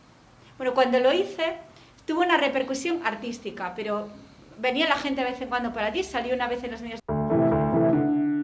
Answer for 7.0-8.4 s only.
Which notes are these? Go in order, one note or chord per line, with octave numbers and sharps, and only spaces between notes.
D2
C3 E3 A3
D2
C3 E3 A3
D3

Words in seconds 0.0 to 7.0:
Bueno, cuando lo hice, tuvo una repercusión artística, pero venía la gente de vez en cuando por allí, salió una vez en los medios